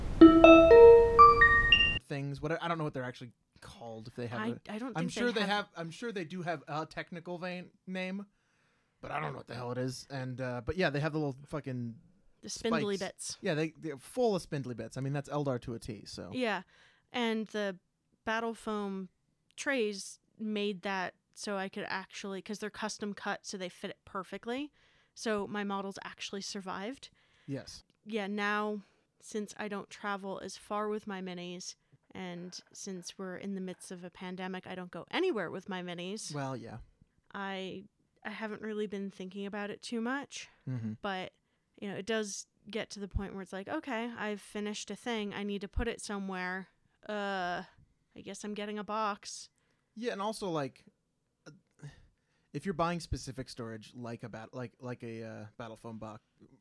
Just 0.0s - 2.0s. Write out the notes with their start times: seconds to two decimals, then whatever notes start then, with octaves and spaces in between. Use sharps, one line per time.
0.21 E4
0.44 E5
0.71 A#4
1.19 D6
1.41 A#6
1.72 F7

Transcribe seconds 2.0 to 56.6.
things. What I don't know what they're actually called. If they have, I, a, I don't. Think I'm sure they have. have. I'm sure they do have a technical vane name, but I don't know what the hell it is. And uh, but yeah, they have the little fucking the spindly spikes. bits. Yeah, they they're full of spindly bits. I mean, that's Eldar to a T. So Yeah, and the battle foam trays made that so I could actually because they're custom cut, so they fit it perfectly. So my models actually survived. yes, Yeah, now since I don't travel as far with my minis, and since we're in the midst of a pandemic, I don't go anywhere with my minis. well, yeah. I I haven't really been thinking about it too much, Mm-hmm. but you know, it does get to the point where it's like, okay, I've finished a thing. I need to put it somewhere. Uh, I guess I'm getting a box. Yeah, and also like, if you're buying specific storage, like a bat, like like a uh, battle foam box,